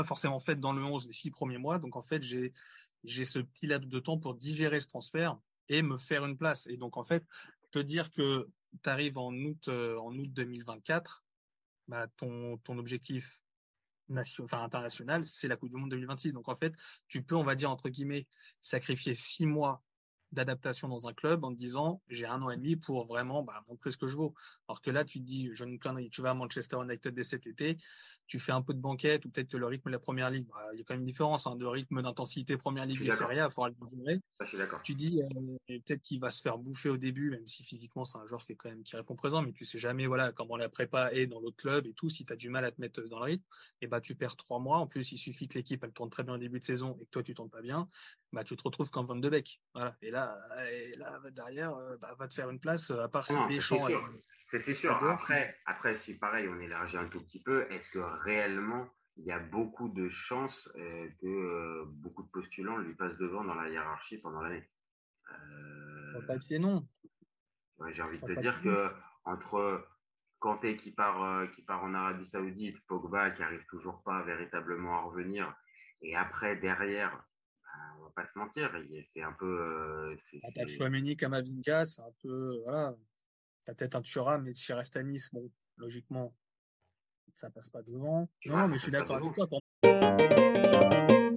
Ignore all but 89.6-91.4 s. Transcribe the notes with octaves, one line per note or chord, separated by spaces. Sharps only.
G3 A#4
G2 G#4
D#3 A#4
D5
A#3 C5
G3
D5
G2 C5
D5
D#3 D5
A#3 C5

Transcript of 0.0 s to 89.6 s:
forcément faite dans le 11 les six premiers mois. Donc en fait, j'ai j'ai ce petit laps de temps pour digérer ce transfert et me faire une place. Et donc en fait, te dire que tu arrives en août euh, en août 2024, bah ton ton objectif nation enfin international, c'est la Coupe du monde 2026. Donc en fait, tu peux on va dire entre guillemets sacrifier six mois d'adaptation dans un club en te disant j'ai un an et demi pour vraiment bah, montrer ce que je vaux. Alors que là tu te dis je ne connerie, tu vas à Manchester United dès cet été, tu fais un peu de banquette ou peut-être que le rythme de la première ligue, bah, il y a quand même une différence hein, de rythme d'intensité première ligue et. Serie A, faut le mesurer tu dis euh, peut-être qu'il va se faire bouffer au début, même si physiquement c'est un joueur qui est quand même qui répond présent, mais tu sais jamais voilà comment la prépa est dans l'autre club et tout. Si tu as du mal à te mettre dans le rythme, et bah tu perds trois mois. En plus, il suffit que l'équipe elle tourne très bien au début de saison et que toi tu tournes pas bien, bah tu te retrouves comme Van de Beek. Voilà. Et là, et là derrière, euh, bah, va te faire une place euh, à part si Non, c'est Deschamps. C'est sûr. Après, après, si pareil, on élargit un tout petit peu, est-ce que réellement il y a beaucoup de chances euh, que euh, beaucoup de postulants lui passent devant dans la hiérarchie pendant l'année? Euh, Sur papier non. ouais, J'ai envie de te dire que entre Kanté qui part, euh, qui part en Arabie Saoudite, Pogba qui arrive toujours pas véritablement à revenir, et après derrière, on va pas se mentir, c'est un peu, euh, T'as Chouameni, Kamavinga, c'est un peu voilà. T'as peut-être un Thuram, mais si reste à Nice, bon, logiquement, ça passe pas devant. Non, non, mais je suis d'accord avec toi. Pour